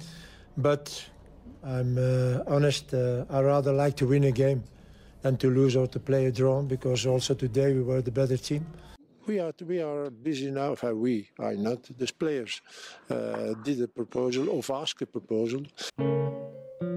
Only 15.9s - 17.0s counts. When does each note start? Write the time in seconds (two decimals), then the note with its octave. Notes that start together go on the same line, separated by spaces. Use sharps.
15.99 C#3 A3 C#4 A#4
16.26 C#5
16.53 C5
16.80 F3 C#5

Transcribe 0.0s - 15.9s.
but I'm uh, honest. Uh, I rather like to win a game than to lose or to play a draw because also today we were the better team. We are we are busy now. We are not. The players uh, did a proposal or asked a proposal,